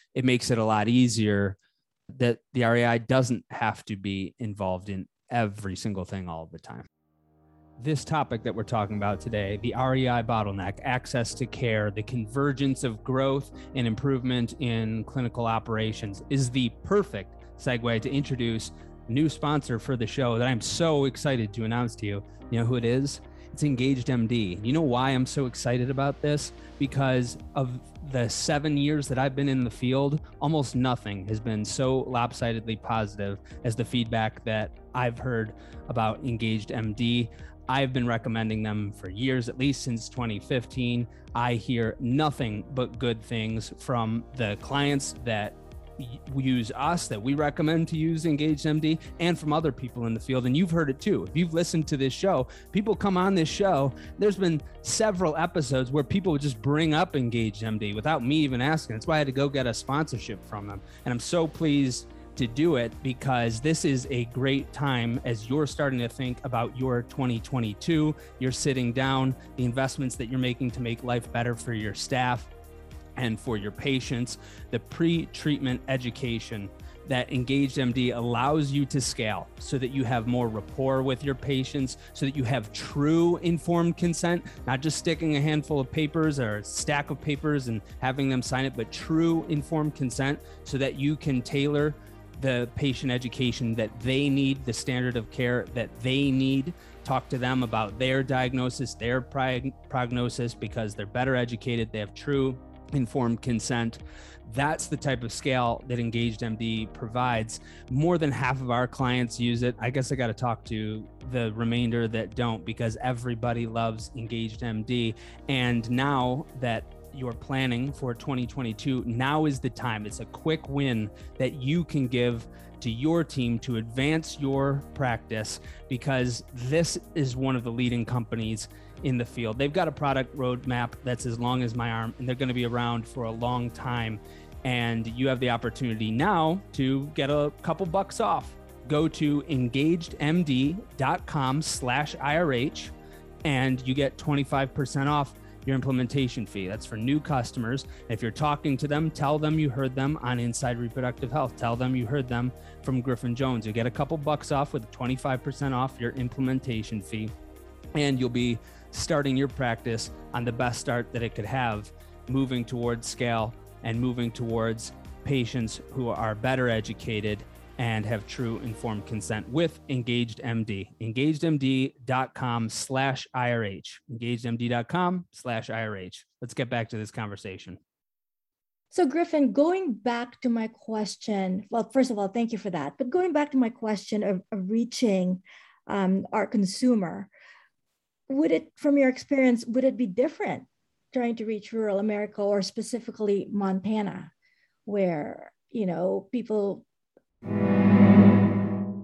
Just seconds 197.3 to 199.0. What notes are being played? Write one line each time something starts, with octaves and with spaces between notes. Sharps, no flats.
G#2 B2 E3 G3 G#3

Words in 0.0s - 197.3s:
it makes it a lot easier that the REI doesn't have to be involved in every single thing all the time. This topic that we're talking about today, the REI bottleneck, access to care, the convergence of growth and improvement in clinical operations, is the perfect segue to introduce new sponsor for the show that I'm so excited to announce to you. You know who it is? It's Engaged MD. You know why I'm so excited about this? Because of the seven years that I've been in the field, almost nothing has been so lopsidedly positive as the feedback that I've heard about Engaged MD. I've been recommending them for years, at least since 2015. I hear nothing but good things from the clients that use us that we recommend to use Engaged MD and from other people in the field. And you've heard it too. If you've listened to this show, people come on this show. There's been several episodes where people would just bring up Engaged MD without me even asking. That's why I had to go get a sponsorship from them. And I'm so pleased to do it because this is a great time as you're starting to think about your 2022. You're sitting down, the investments that you're making to make life better for your staff and for your patients, the pre treatment education that Engaged MD allows you to scale so that you have more rapport with your patients, so that you have true informed consent, not just sticking a handful of papers or a stack of papers and having them sign it, but true informed consent so that you can tailor the patient education that they need, the standard of care that they need talk to them about their diagnosis, their prognosis, because they're better educated, they have true informed consent. That's the type of scale that Engaged MD provides. More than half of our clients use it. I guess I got to talk to the remainder that don't because everybody loves Engaged MD. And now that you're planning for 2022, now is the time. It's a quick win that you can give to your team to advance your practice because this is one of the leading companies in the field. They've got a product roadmap that's as long as my arm, and they're going to be around for a long time. And you have the opportunity now to get a couple bucks off. Go to engagedmd.com slash IRH and you get 25% off your implementation fee. That's for new customers. If you're talking to them, tell them you heard them on Inside Reproductive Health. Tell them you heard them from Griffin Jones. You get a couple bucks off with 25% off your implementation fee, and you'll be starting your practice on the best start that it could have, moving towards scale and moving towards patients who are better educated and have true informed consent with Engaged MD. EngagedMD.com slash IRH. EngagedMD.com slash IRH. Let's get back to this conversation. So, Griffin, going back to my question, well, first of all, thank you for that. But going back to my question of, of reaching um, our consumer, would it, from your experience, would it be different trying to reach rural America or specifically Montana, where you know people